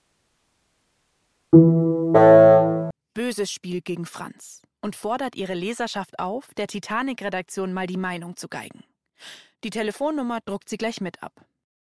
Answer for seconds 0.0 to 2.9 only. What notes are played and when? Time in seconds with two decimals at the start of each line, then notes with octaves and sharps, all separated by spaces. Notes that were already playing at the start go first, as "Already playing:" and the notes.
1.53 E3
2.15 A2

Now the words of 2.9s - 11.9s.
Böses Spiel gegen Franz und fordert ihre Leserschaft auf, der Titanic-Redaktion mal die Meinung zu geigen. Die Telefonnummer druckt sie gleich mit ab.